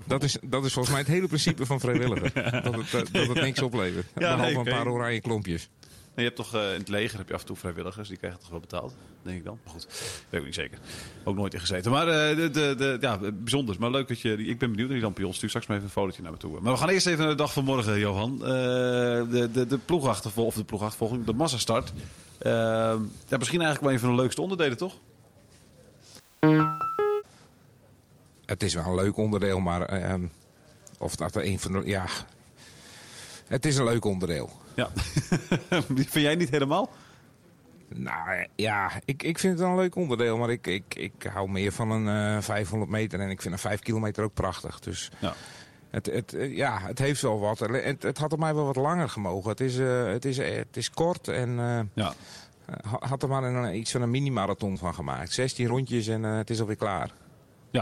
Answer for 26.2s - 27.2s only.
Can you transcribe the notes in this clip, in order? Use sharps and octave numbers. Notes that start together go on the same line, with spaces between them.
D#3
E6
E6
G#4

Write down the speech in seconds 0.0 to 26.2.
Dat is, dat is volgens mij het hele principe van vrijwilliger. Dat, het, eh, dat het niks oplevert. Behalve een paar oranje klompjes. Je hebt toch eh, in het leger heb je af en toe vrijwilligers, die krijgen toch wel betaald, denk ik dan. Maar goed, weet ik niet zeker. Ook nooit in gezeten. Maar eh, de, de, de, ja, bijzonder. Maar leuk dat je, ik ben benieuwd naar die lampion. Stuur straks maar even een fotootje naar me toe. Maar we gaan eerst even naar de dag van morgen, Johan. Eh, de, de, de ploegachtervolging, of de ploegachtervolging, de massastart. Ja, misschien eigenlijk wel een van de leukste onderdelen, toch?